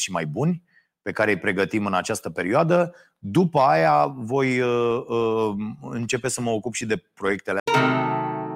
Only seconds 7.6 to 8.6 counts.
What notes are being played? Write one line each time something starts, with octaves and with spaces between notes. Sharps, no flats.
A#4
C3 D#3 F#3 A3 A4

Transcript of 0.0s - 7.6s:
și mai buni, pe care îi pregătim în această perioadă. După aia voi uh, uh, începe să mă ocup și de proiectele